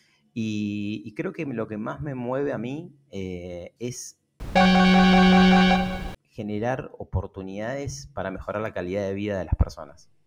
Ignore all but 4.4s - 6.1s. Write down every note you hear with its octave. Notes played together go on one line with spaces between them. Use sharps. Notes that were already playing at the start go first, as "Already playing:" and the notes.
F#3 C#5 F#5 G5